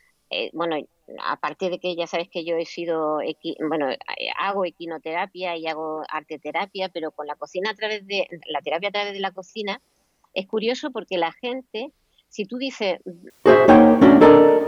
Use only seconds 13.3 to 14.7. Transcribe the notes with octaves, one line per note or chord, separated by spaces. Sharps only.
F#4 G#4 C5 E5
A#3 D#4 C#5 F#5 G5
A3 C#4 D4 F#4
D4 A4 A#4 D5 D#5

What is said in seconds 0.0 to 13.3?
eh, bueno, aparte de que ya sabes que yo he sido, bueno, hago equinoterapia y hago arte terapia, pero con la cocina a través de, la terapia a través de la cocina, es curioso porque la gente, si tú dices,